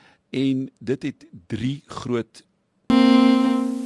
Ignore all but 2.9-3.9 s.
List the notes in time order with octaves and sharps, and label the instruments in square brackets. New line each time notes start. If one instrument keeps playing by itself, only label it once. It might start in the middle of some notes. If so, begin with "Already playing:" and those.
Already playing: [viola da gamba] A#3 C4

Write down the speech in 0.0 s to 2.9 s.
en dit het drie groot